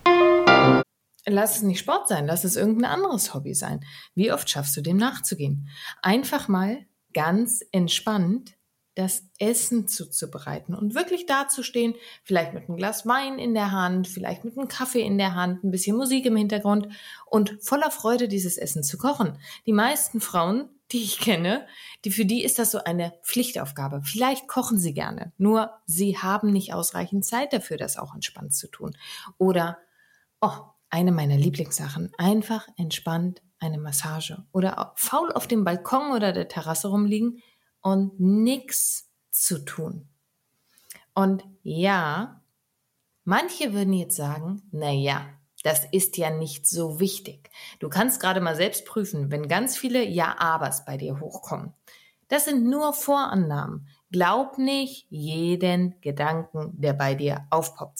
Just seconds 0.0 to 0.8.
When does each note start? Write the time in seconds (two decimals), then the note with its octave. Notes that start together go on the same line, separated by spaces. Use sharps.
0.06 F4 C6
0.21 D#5
0.47 C2 G4 F5
0.64 C3 C4